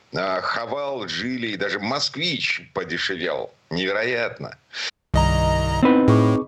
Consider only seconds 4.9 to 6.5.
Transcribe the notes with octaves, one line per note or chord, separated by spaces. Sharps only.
C2 G2 D#3 D#5 A#5
B3 C4 D#4 E4 B4
A2 G#4 C#6 D6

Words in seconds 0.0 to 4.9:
Хавал, Джили и даже Москвич подешевел. Невероятно.